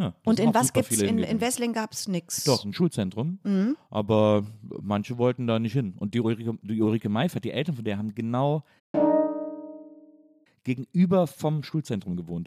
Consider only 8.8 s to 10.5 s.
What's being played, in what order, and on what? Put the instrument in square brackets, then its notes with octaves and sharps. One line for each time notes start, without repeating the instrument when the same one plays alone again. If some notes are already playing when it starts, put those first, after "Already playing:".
[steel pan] D4 D#4